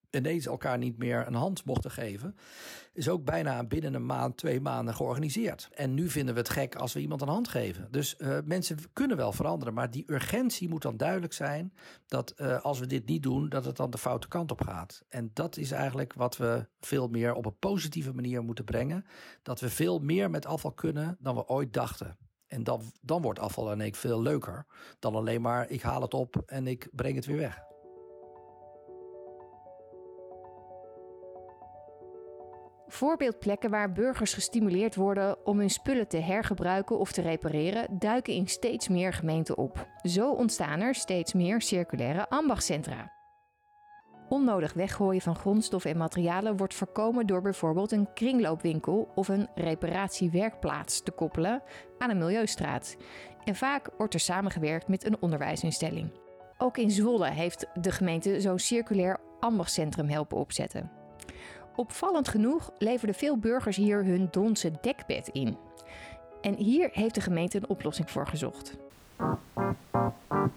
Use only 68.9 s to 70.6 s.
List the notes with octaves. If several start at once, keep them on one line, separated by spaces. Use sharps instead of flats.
C3 D#3 F#3 A#3
A#2 G3 C4 F4
A#2 G3 C4 F4
D3 G3 A#3 D4 G4